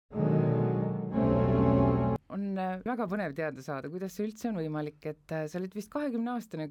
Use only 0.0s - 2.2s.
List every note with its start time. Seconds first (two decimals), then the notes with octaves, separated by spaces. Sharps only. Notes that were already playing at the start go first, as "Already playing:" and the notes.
0.14 B2 D3 D#3 F#3 G#3
1.13 B1 E2 G3 A3 C4 C#4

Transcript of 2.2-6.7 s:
on väga põnev teada saada, kuidas see üldse on võimalik, et sa olid vist kahekümneaastane,